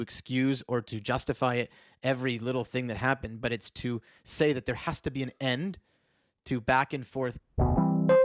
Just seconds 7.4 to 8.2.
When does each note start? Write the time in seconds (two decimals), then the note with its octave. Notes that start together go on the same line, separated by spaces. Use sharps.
7.58 F1 D2 B2
7.77 E3 G3 C4
8.09 C5